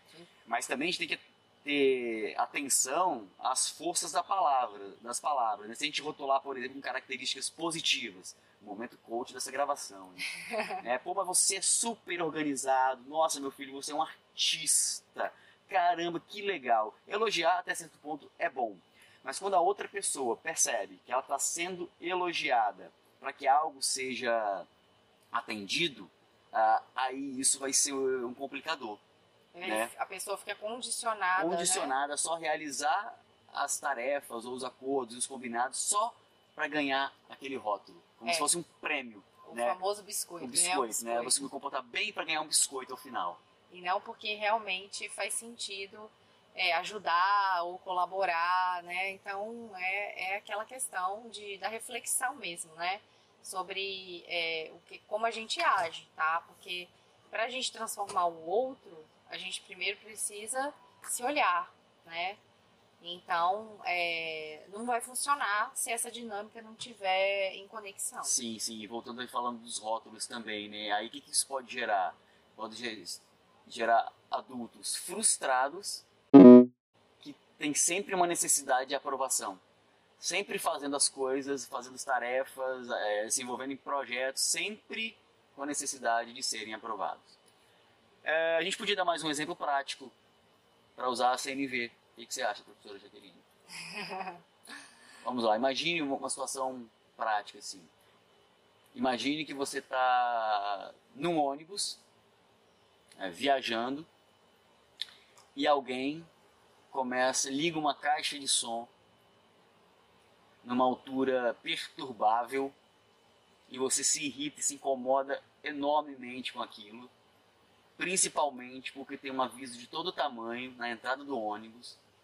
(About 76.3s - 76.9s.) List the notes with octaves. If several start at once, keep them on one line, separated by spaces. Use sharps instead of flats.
C#3
F#2
B2